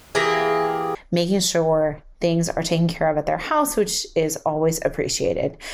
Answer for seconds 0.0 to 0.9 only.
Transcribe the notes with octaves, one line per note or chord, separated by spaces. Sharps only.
E3 A#3 G4 G#4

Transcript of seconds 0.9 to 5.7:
making sure things are taken care of at their house, which is always appreciated.